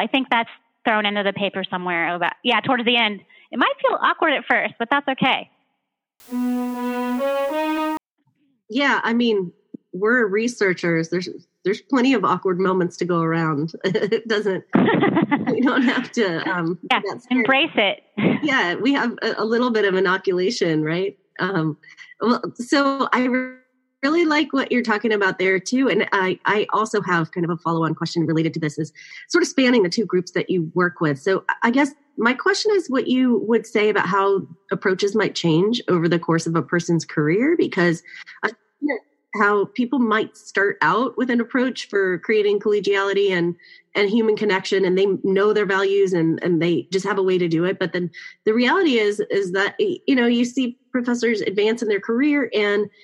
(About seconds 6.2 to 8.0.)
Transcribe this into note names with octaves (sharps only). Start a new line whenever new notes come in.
B3
B3
C#4
D#4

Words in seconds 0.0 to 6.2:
I think that's thrown into the paper somewhere about, yeah, towards the end. It might feel awkward at first, but that's okay.